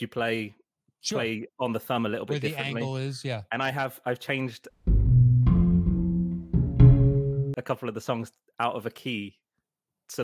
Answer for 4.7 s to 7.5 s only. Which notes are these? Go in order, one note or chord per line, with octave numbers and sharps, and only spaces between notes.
G#1
B2
F2
E2 F3
C#3 A#3
C#3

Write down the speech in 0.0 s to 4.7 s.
you play Sure. play on the thumb a little Where bit the differently. angle is, yeah. and I have I've changed